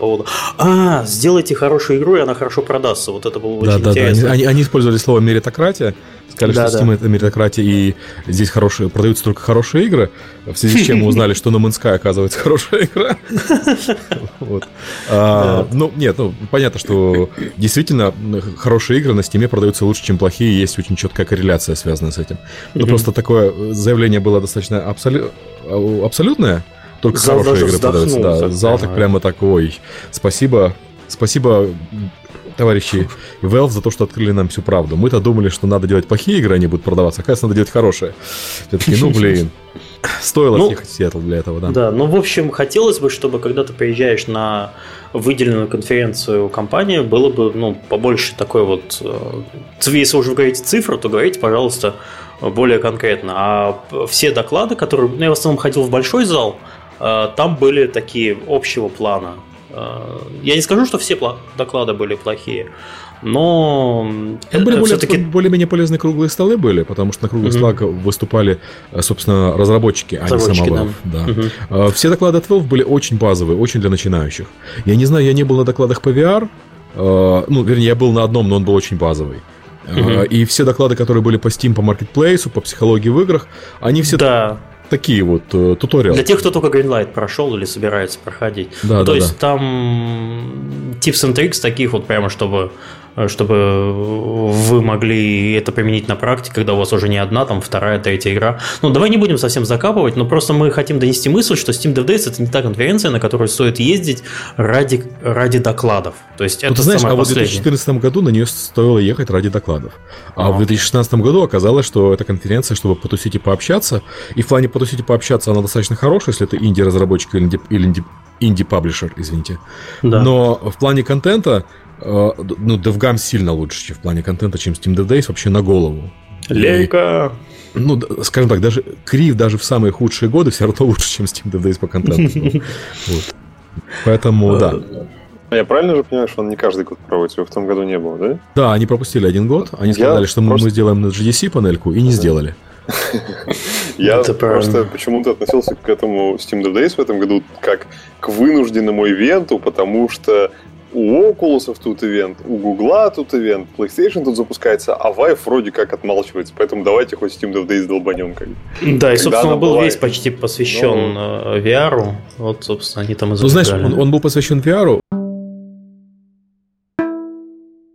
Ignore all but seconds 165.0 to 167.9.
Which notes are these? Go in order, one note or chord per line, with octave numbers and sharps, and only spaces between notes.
G3
E4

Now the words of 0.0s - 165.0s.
поводу А, сделайте хорошую игру, и она хорошо продастся. Вот это было Да, очень да, да. Они, интересно. они- использовали слово меритократия, сказали, Да, что да. Steam это меритократия, и здесь хорошие, продаются только хорошие игры, в связи с чем мы узнали, что No Man's оказывается хорошая игра. А, Ну, нет, ну, понятно, что действительно хорошие игры на Steam продаются лучше, чем плохие, есть очень четкая корреляция, связанная с этим. Ну, Мгм. просто такое заявление было достаточно абсолю- а, абсолютное, только Зал игры продаются. вздохнул Да, так зал так прямо. такой. Спасибо, спасибо, товарищи Valve за то, что открыли нам всю правду. Мы-то думали, что надо делать плохие игры, они будут продаваться. Оказывается, надо делать хорошие. Все таки ну, блин. Стоило Ну, съехать в Сиэтл для этого, да. Да, ну, в общем, хотелось бы, чтобы когда ты приезжаешь на выделенную конференцию компании, было бы, ну, побольше такой вот... э, Если уже говорите цифру, то говорите, пожалуйста, более конкретно. А все доклады, которые... Ну, я в основном ходил в большой зал, э, там были такие общего плана. Э, Я не скажу, что все доклады были плохие, но Там были более, более-менее полезные круглые столы были, потому что на круглых Мгм. столах выступали, э, собственно, разработчики, а не Valve. Да. Мгм. Э, Все доклады от Valve были очень базовые, очень для начинающих. Я не знаю, я не был на докладах по VR, э, ну, вернее, я был на одном, но он был очень базовый. Угу. И все доклады, которые были по Steam, по маркетплейсу, по психологии в играх, они все да. такие вот э, туториалы. Для тех, кто только Greenlight прошел или собирается проходить. Да, ну, да, то да. есть там tips and tricks таких вот прямо, чтобы чтобы вы могли это применить на практике, когда у вас уже не одна, там вторая, третья игра. Ну, давай не будем совсем закапывать, но просто мы хотим донести мысль, что Steam Dev Days это не та конференция, на которую стоит ездить ради, ради докладов. То есть ну, это ты знаешь, а в 2014 году на нее стоило ехать ради докладов. А, а в 2016 году оказалось, что это конференция, чтобы потусить и пообщаться. И в плане потусить и пообщаться она достаточно хорошая, если это инди-разработчик или инди, инди-паблишер, извините. Да. Но в плане контента Э, ну, DevGam сильно лучше чем в плане контента, чем Steam Dev Days вообще на голову. Лейка! И, ну, скажем так, даже Крив даже в самые худшие годы все равно лучше, чем Steam Dev Days по контенту. Поэтому, да. А я правильно же понимаю, что он не каждый год проводится? Его в том году не было, да? Да, они пропустили один год. Они сказали, что просто... мы сделаем на GDC панельку, и не сделали. Я просто почему-то относился к этому Steam Dev Days в этом году как к вынужденному ивенту, потому что у Oculus тут ивент, у Google тут ивент, PlayStation тут запускается, а Vive вроде как отмалчивается, поэтому давайте хоть Steam Dev Days долбанем. Как. Да, и, собственно, был бывает. весь почти посвящен Но... Э, VR. Вот, собственно, они там и Ну, знаешь, он, он был посвящен VR,